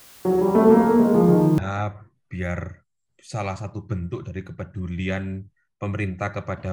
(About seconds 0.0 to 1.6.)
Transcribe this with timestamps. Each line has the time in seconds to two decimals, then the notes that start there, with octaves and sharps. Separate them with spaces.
0.25 F#3
0.41 G3
0.55 A3
0.70 A#3
0.84 A#3
0.99 G#3
1.14 F3
1.28 D#3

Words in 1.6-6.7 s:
Nah, biar salah satu bentuk dari kepedulian pemerintah kepada